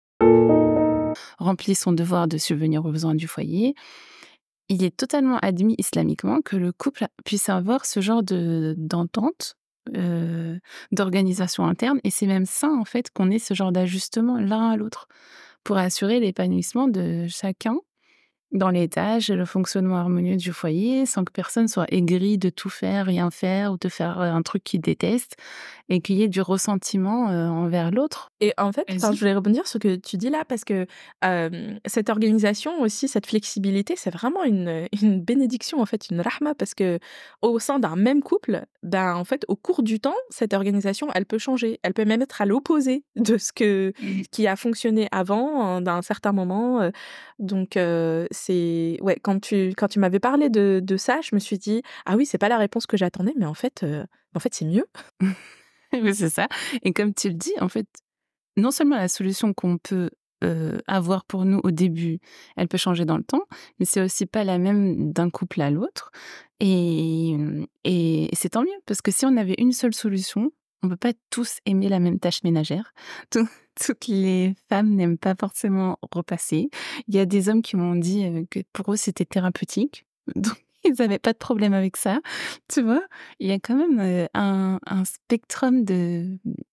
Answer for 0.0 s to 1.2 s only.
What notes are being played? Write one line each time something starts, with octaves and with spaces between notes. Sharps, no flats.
A#2 A4
D#4
D#4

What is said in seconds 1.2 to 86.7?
remplisse son devoir de subvenir aux besoins du foyer, il est totalement admis islamiquement que le couple puisse avoir ce genre de d'entente, euh, d'organisation interne, et c'est même sain en fait qu'on ait ce genre d'ajustement l'un à l'autre pour assurer l'épanouissement de chacun dans les tâches et le fonctionnement harmonieux du foyer sans que personne soit aigri de tout faire, rien faire ou de faire euh, un truc qu'il déteste et qu'il y ait du ressentiment euh, envers l'autre. Et en fait, je voulais rebondir sur ce que tu dis là parce que euh, cette organisation aussi, cette flexibilité, c'est vraiment une, une bénédiction en fait, une rahma parce que au sein d'un même couple, ben en fait, au cours du temps, cette organisation, elle peut changer, elle peut même être à l'opposé de ce que mmh. qui a fonctionné avant d'un certain moment. Donc ouais quand tu quand tu m'avais parlé de, de ça, je me suis dit ah oui c'est pas la réponse que j'attendais, mais en fait euh, en fait c'est mieux. c'est ça. Et comme tu le dis, en fait, non seulement la solution qu'on peut euh, avoir pour nous au début, elle peut changer dans le temps, mais c'est aussi pas la même d'un couple à l'autre. Et, et c'est tant mieux, parce que si on avait une seule solution, on peut pas tous aimer la même tâche ménagère. toutes les femmes n'aiment pas forcément repasser. Il y a des hommes qui m'ont dit euh, que pour eux c'était thérapeutique. Donc ils n'avaient pas de problème avec ça. Tu vois, il y a quand même euh, un, un spectrum de